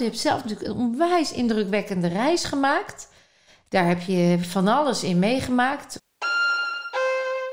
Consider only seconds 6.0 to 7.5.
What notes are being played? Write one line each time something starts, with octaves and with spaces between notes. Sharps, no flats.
F6
C5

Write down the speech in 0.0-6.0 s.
Je hebt zelf natuurlijk een onwijs indrukwekkende reis gemaakt. Daar heb je van alles in meegemaakt.